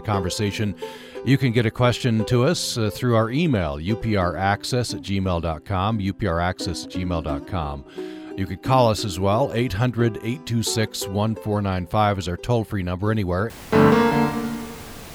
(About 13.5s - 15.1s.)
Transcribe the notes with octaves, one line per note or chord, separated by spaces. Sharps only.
G1 F2 D3 A3
A#3
D3 A#3